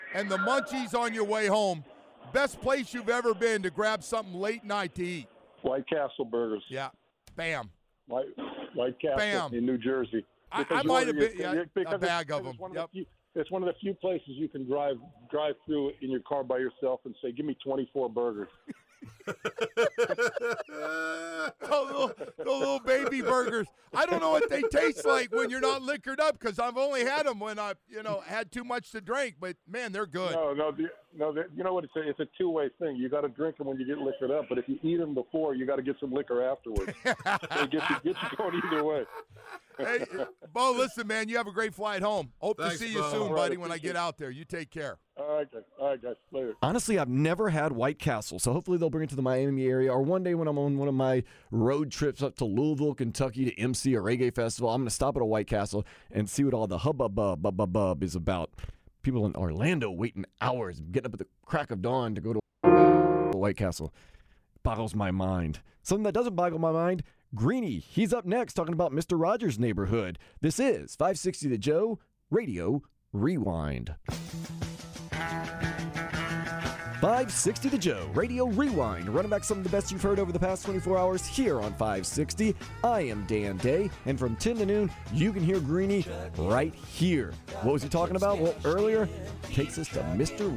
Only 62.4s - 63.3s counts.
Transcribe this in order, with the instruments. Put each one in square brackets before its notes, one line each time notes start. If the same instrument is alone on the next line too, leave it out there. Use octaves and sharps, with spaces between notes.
[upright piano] D#2 D#3 F#3 [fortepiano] F3 F4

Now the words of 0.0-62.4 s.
and the munchies on your way home. Best place you've ever been to grab something late night to eat. White Castle burgers. Yeah. Bam. White White Castle Bam. in New Jersey. I- Because I might have been- yeah, a bag it's- of them. one Yep. the few- it's one of the few places you can drive drive through in your car by yourself and say, "Give me 24 burgers." those, little, those little baby burgers. I don't know what they taste like when you're not liquored up because I've only had them when I, you know, had too much to drink. But man, they're good. No, no, the, no. The, you know what? It's a it's a two way thing. You got to drink them when you get liquored up, but if you eat them before, you got to get some liquor afterwards. so it gets you, gets you going either way. Hey, Bo, listen, man, you have a great flight home. Hope Thanks, to see you Bo. soon, All right, buddy. When I appreciate get out there, you take care. All All right, guys. Later. Honestly, I've never had White Castle, so hopefully they'll bring it to the Miami area. Or one day when I'm on one of my road trips up to Louisville, Kentucky to MC a reggae festival, I'm going to stop at a White Castle and see what all the hubbub bub bub bub is about. People in Orlando waiting hours, getting up at the crack of dawn to go to